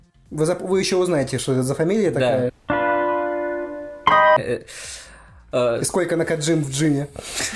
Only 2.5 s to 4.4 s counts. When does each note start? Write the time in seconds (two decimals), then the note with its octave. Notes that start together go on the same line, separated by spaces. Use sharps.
2.70 D4 F4 B4
4.07 D#5 G5 B5 C6